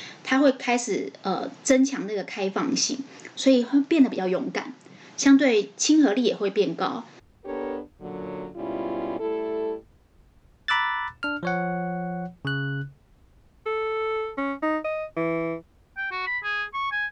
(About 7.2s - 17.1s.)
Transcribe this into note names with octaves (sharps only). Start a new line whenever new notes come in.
B3 D4 G4 A4 A#4 C#5
F#2 A#2 D3 F#3
G#2 B2 G3 C#4 E4 F4
G3 A3 E4 A4
A#5 B5 D6 E6 F#6 A6
D4 F6
F3 C#5 F#5
C#3 F#6
A4
C#4
D#4
D#5
E3
G5
F#4
B5
G#4
C#6
G#5